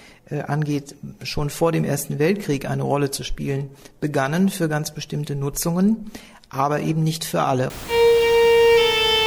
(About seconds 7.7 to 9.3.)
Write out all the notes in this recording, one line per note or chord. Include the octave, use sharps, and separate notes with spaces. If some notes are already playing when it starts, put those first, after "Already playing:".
A#4
A#4
A4